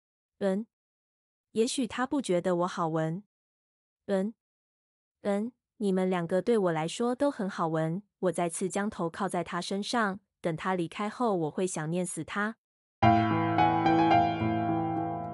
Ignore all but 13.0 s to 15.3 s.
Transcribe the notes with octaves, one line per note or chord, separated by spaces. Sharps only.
A2 F5 G5
E3
E3 F#5 G#5
E3 G5
G#5
A2 F5 G5
A2
E3
E3